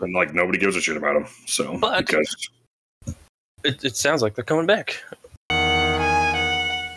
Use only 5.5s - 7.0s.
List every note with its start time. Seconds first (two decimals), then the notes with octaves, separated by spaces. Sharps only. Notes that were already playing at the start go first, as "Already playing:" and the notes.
Already playing: E2 D#3 F#5
5.99 G#5
6.35 F#5